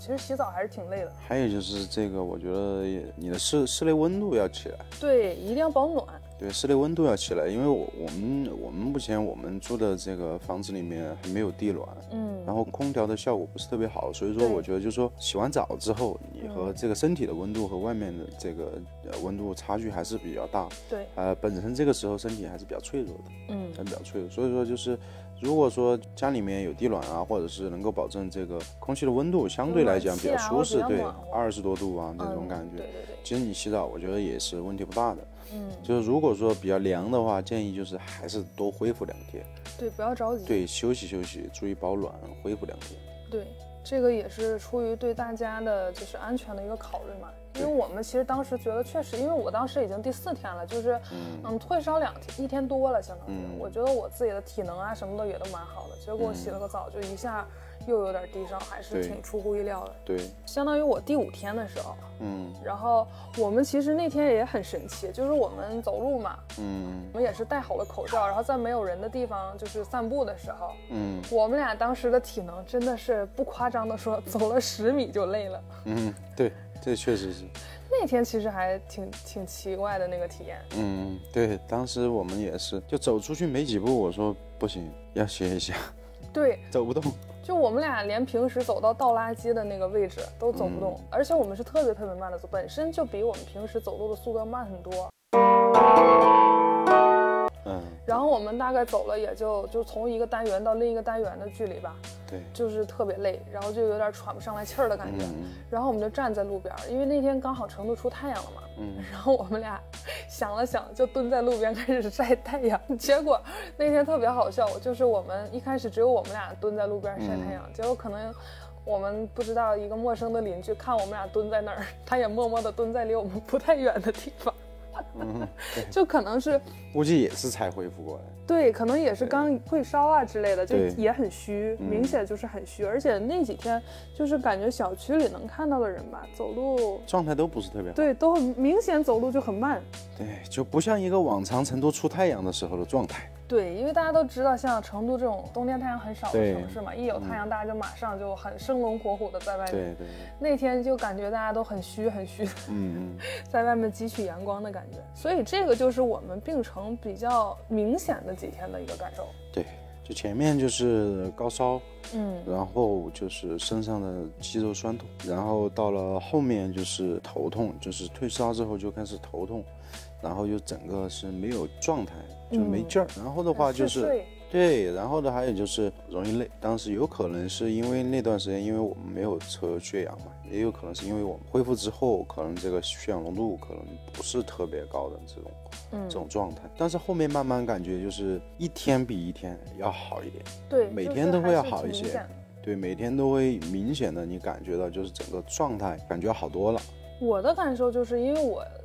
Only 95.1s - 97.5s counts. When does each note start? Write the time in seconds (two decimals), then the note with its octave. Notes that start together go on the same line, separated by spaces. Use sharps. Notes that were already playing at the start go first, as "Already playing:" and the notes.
95.33 G3 A#3
95.74 A3 B3 A4 G#5
95.96 E3 C5 C#6
96.21 G5 A5 B5
96.87 F#4 D#5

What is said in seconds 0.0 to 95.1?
其实洗澡还是挺累的。还有就是这个，我觉得你的室室内温度要起来，对，一定要保暖。对，室内温度要起来，因为我我们我们目前我们住的这个房子里面还没有地暖，嗯，然后空调的效果不是特别好，所以说我觉得就是说洗完澡之后，你和这个身体的温度和外面的这个呃温度差距还是比较大，对，呃，本身这个时候身体还是比较脆弱的，嗯，还比较脆弱，所以说就是如果说家里面有地暖啊，或者是能够保证这个空气的温度相对来讲比较舒适，对，二十多度啊那种感觉，其实你洗澡我觉得也是问题不大的。嗯，就是如果说比较凉的话，建议就是还是多恢复两天。对，不要着急。对，休息休息，注意保暖，恢复两天。对，这个也是出于对大家的就是安全的一个考虑嘛。因为我们其实当时觉得确实，因为我当时已经第四天了，就是嗯退烧两天，一天多了，相当于我觉得我自己的体能啊什么的也都蛮好的。结果我洗了个澡，就一下。又有点低烧，还是挺出乎意料的。对，相当于我第五天的时候，嗯，然后我们其实那天也很神奇，就是我们走路嘛，嗯，我们也是戴好了口罩，然后在没有人的地方就是散步的时候，嗯，我们俩当时的体能真的是不夸张的说，走了十米就累了。嗯，对，这确实是。那天其实还挺挺奇怪的那个体验。嗯，对，当时我们也是，就走出去没几步，我说不行，要歇一下。对，走不动。就我们俩连平时走到倒垃圾的那个位置都走不动，而且我们是特别特别慢的走，本身就比我们平时走路的速度要慢很多。